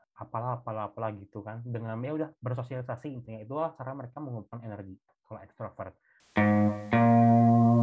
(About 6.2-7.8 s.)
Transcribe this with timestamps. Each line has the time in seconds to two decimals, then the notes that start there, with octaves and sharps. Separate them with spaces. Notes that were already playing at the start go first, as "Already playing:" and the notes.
6.37 G#2
6.93 A#2